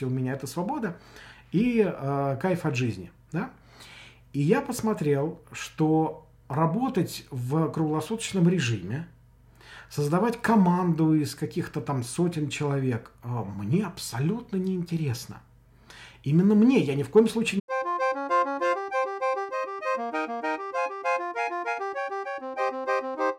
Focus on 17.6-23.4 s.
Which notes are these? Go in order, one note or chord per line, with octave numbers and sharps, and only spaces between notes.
C5 G5
F4
C5 G5
C#4
F4 C5 F5
C#4
F4 C5 F5
G4
C5 G5
G4
C5 G5
G4
C5 D#5
G4
C5 D#5
A#3
D#4 A#4 D#5 G5
A#3
D#4 A#4 D#5 G5
G4
C5 F5 G#5
G4
C5 F5 G#5
F4
A#4 F5 G#5
F4
A#4 F5 G#5
G4
C#5 G5
G4
C#5 G5
C4
G4 C5 D#5 G5
C4
G4 C5 D#5 G5
C4
D#4 G4 C5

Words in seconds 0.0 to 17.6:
у меня, это свобода и э, кайф от жизни. Да? И я посмотрел, что работать в круглосуточном режиме, создавать команду из каких-то там сотен человек, э, мне абсолютно неинтересно. Именно мне. Я ни в коем случае